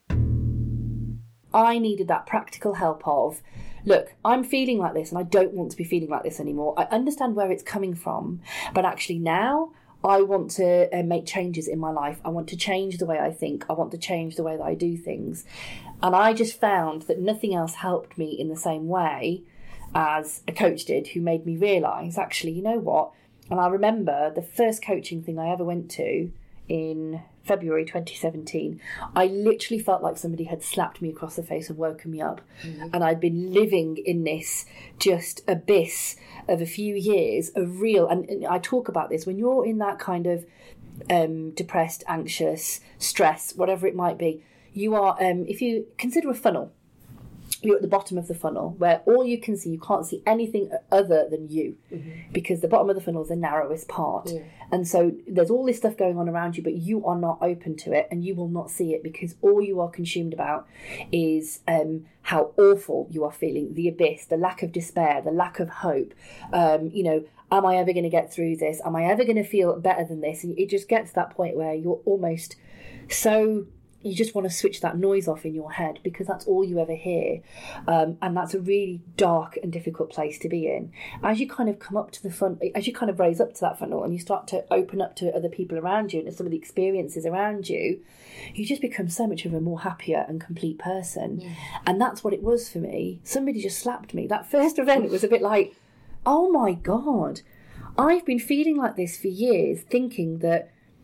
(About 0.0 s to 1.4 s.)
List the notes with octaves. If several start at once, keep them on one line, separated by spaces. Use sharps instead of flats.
D#1 A2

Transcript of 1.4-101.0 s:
I needed that practical help of, look, I'm feeling like this and I don't want to be feeling like this anymore. I understand where it's coming from. But actually now I want to uh, make changes in my life. I want to change the way I think. I want to change the way that I do things. And I just found that nothing else helped me in the same way as a coach did, who made me realize actually, you know what? And I remember the first coaching thing I ever went to in February 2017, I literally felt like somebody had slapped me across the face and woken me up. Mm-hmm. And I'd been living in this just abyss of a few years of real, and, and I talk about this when you're in that kind of um, depressed, anxious, stress, whatever it might be, you are, um, if you consider a funnel, you're at the bottom of the funnel where all you can see, you can't see anything other than you mm-hmm. because the bottom of the funnel is the narrowest part. Yeah. And so there's all this stuff going on around you, but you are not open to it and you will not see it because all you are consumed about is um, how awful you are feeling, the abyss, the lack of despair, the lack of hope. Um, you know, am I ever going to get through this? Am I ever going to feel better than this? And it just gets to that point where you're almost so you just want to switch that noise off in your head because that's all you ever hear. Um, and that's a really dark and difficult place to be in. As you kind of come up to the front, as you kind of raise up to that funnel and you start to open up to other people around you and some of the experiences around you, you just become so much of a more happier and complete person. Yeah. And that's what it was for me. Somebody just slapped me. That first event, it was a bit like, oh my God, I've been feeling like this for years, thinking that